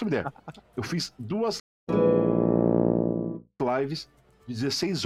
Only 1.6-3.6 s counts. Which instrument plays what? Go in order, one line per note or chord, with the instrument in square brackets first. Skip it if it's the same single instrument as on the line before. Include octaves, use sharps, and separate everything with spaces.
[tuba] A#1 [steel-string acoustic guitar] E3 G#3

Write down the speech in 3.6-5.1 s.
lives de 16